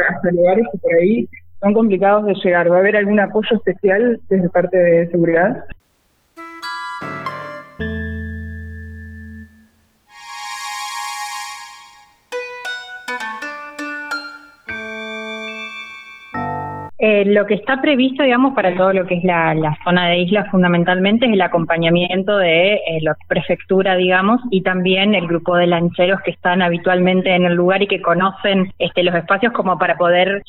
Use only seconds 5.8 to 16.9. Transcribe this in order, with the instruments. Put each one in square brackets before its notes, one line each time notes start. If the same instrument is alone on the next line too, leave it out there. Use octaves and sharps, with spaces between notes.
[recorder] E4
[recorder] B5 [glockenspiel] D6 F6 G#6
[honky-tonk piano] G#1 D3 F#3 [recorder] E5
[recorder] D5 [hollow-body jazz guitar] C6 [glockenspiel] C7
[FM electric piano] E2 A3 G#6 A6
[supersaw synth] G#5 A#5 C6 C#6 A#6 D7
[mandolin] B4
F#5
B3
A3
D4
D4
F6
[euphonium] A3 [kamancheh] C#6 D6 [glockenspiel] G6 [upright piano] C#7 D7
[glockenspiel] E7
[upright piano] G1 F5 [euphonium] B3 [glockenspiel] A5 E6 A#6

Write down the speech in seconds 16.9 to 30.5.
Eh, lo que está previsto, digamos, para todo lo que es la, zona de islas fundamentalmente es el acompañamiento de eh, la prefectura, digamos, y también el grupo de lancheros que están habitualmente en el lugar y que conocen este, los espacios como para poder